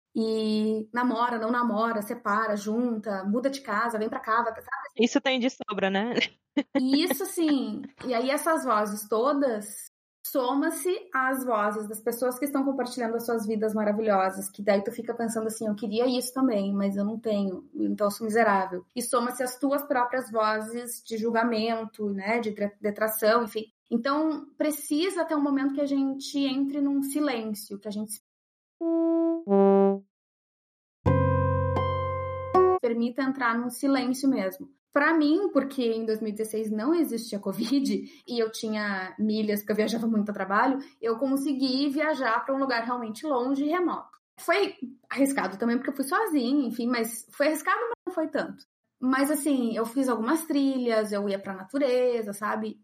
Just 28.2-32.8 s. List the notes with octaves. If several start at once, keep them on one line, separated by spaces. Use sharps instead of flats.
E4
G3
F#2 C#3 C4 B4 C5
C6
F#4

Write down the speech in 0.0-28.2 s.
E namora, não namora, separa, junta, muda de casa, vem pra cá, vai pra... Isso tem de sobra, né? E isso, sim. E aí essas vozes todas soma-se às vozes das pessoas que estão compartilhando as suas vidas maravilhosas, que daí tu fica pensando assim, eu queria isso também, mas eu não tenho, então eu sou miserável. E soma-se às tuas próprias vozes de julgamento, né, de detração, enfim. Então, precisa ter um momento que a gente entre num silêncio, que a gente se